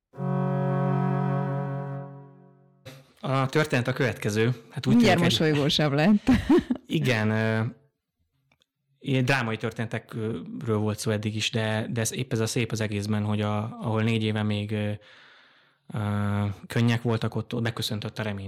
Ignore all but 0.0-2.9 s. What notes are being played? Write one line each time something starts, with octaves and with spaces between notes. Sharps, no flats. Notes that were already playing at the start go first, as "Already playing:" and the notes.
C#3 F#3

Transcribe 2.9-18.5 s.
a történet a következő. Hát úgy Mindjárt mosolygósabb lett. Igen, ilyen drámai történetekről volt szó eddig is, de, de ez épp ez a szép az egészben, hogy a, ahol négy éve még könnyek voltak, ott, ott beköszöntött a remény.